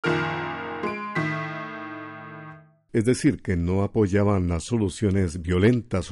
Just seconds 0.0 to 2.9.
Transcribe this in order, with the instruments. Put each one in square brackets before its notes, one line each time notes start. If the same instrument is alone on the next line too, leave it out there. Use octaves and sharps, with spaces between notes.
[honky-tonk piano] F#1 A#2 D#3 F3 A#4 F6
G#3 D7
A2 D#3 B6